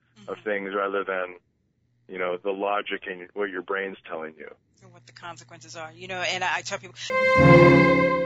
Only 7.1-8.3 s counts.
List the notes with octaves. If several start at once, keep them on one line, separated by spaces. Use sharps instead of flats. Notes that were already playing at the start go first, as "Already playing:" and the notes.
Already playing: C5
D#2 C#3 F3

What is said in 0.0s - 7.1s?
of things rather than, you know, the logic and what your brain's telling you. and what the consequences are. You know, and I, I tell people,